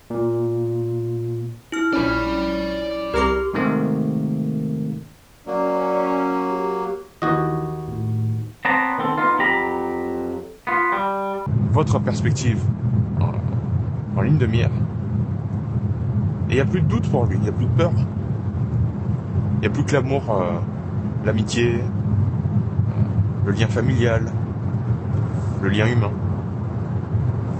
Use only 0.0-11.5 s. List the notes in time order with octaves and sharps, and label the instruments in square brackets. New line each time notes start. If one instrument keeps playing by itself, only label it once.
[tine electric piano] A#2
[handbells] E4 F6
[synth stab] A#1 C#4 [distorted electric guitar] D5 B5
[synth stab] C2 A#4 F6 [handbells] G4 G#4 D6
[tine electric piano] G#2 C3 D#3 A3 A#3
[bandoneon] F#3 A#3 [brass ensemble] C#4 [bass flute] D5
[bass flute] G4
[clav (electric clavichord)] D#2 F#4 D#5 [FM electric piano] E3
[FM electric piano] A2
[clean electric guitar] B3 C4 C#5 G5 A5 A#5
D#3 B3 C4 A4
B3 D#4 F4
F2 F#3 G4 A#5 B5
B3 F4
G3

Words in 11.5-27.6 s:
votre perspective en, ligne de mire. Et il n'y a plus de doute pour lui, il n'y a plus de peur. Il n'y a plus que l'amour, euh, l'amitié, euh, le lien familial, le lien humain.